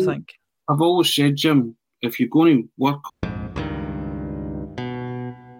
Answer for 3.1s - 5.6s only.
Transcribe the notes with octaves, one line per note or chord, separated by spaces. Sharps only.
A#1 F2 G#2
C#2 G2 D#3
B2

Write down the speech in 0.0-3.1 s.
think. I've always said, Jim, if you're going to work